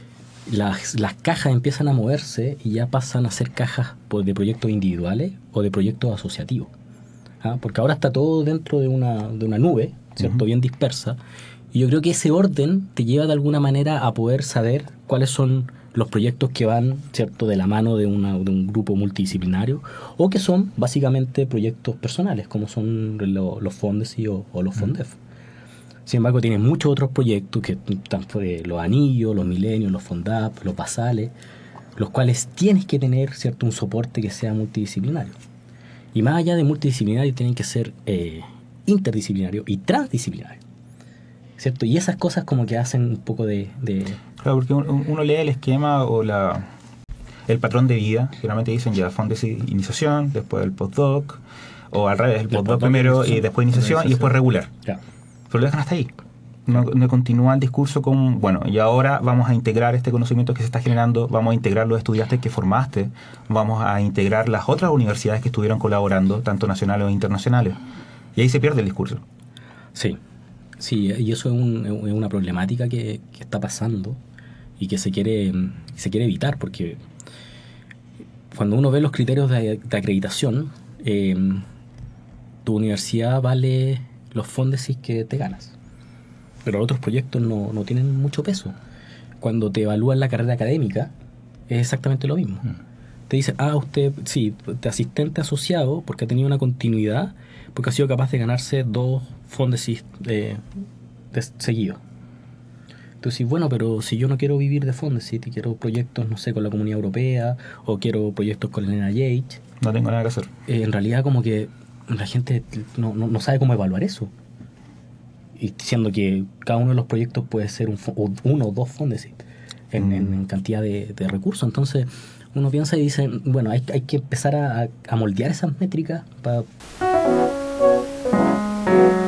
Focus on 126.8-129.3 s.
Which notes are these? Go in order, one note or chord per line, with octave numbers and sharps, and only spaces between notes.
F#4
E4
E3 B3 C#4 F#4
B2 B3 F#4 C#5
B3
E2 C#3 F#3 G#3 C#4 E4
C#3 E3 F#3 B3 F#4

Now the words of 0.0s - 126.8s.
las, las cajas empiezan a moverse y ya pasan a ser cajas de proyectos individuales o de proyectos asociativos. ¿ah? Porque ahora está todo dentro de una, de una nube, ¿cierto? Bien dispersa. Y yo creo que ese orden te lleva de alguna manera a poder saber cuáles son los proyectos que van cierto de la mano de, una, de un grupo multidisciplinario o que son básicamente proyectos personales como son los fondes o, o, los fondef. Sin embargo, tienen muchos otros proyectos que están los anillos, los milenios, los fondap, los basales, los cuales tienes que tener cierto un soporte que sea multidisciplinario. Y más allá de multidisciplinario, tienen que ser eh, interdisciplinario y transdisciplinario. ¿Cierto? Y esas cosas como que hacen un poco de... de Claro, porque un- uno lee el esquema o la el patrón de vida, generalmente dicen ya fondos de iniciación, después el postdoc, o al revés, el postdoc primero y después iniciación y después regular. Claro. Pero lo dejan hasta ahí. No, no continúa el discurso con, bueno, y ahora vamos a integrar este conocimiento que se está generando, vamos a integrar los estudiantes que formaste, vamos a integrar las otras universidades que estuvieron colaborando, tanto nacionales o internacionales. Y ahí se pierde el discurso. Sí, sí, y eso es, un- es una problemática que, que está pasando y que se quiere, se quiere evitar, porque cuando uno ve los criterios de, de acreditación, eh, tu universidad vale los fondos que te ganas, pero los otros proyectos no, no tienen mucho peso. Cuando te evalúan la carrera académica, es exactamente lo mismo. Te dicen, ah, usted, sí, de asistente asociado, porque ha tenido una continuidad, porque ha sido capaz de ganarse dos fondos de, de seguidos. Entonces, bueno, pero si yo no quiero vivir de Fondesit y quiero proyectos, no sé, con la Comunidad Europea o quiero proyectos con el NIH, No tengo nada que hacer. eh, en realidad como que la gente no, no, no sabe cómo evaluar eso. Y siendo que cada uno de los proyectos puede ser un, o uno o dos Fondesit en, en- en cantidad de, de recursos. Entonces uno piensa y dice, bueno, hay, hay que empezar a, a moldear esas métricas pa-